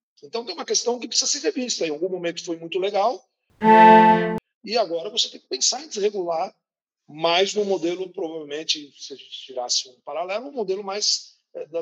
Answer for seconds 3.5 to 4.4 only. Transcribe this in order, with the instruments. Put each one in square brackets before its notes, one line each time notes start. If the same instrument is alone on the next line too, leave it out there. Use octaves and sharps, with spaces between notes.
[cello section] F3 A3 [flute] A5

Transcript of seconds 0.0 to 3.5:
Então, tem uma questão que precisa ser revista. Em algum momento foi muito legal,